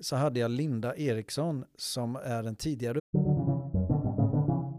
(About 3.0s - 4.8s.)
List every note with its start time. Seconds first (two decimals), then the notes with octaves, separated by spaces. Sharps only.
3.14 D3 F#3
3.25 D3 F#3
3.37 C#3 E3
3.47 C#3 E3
3.74 F#2
3.89 B2 D3
4.04 G2 B2
4.18 A2 C#3
4.33 B2 D3
4.48 C#3 E3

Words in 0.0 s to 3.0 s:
så hade jag Linda Eriksson som är en tidigare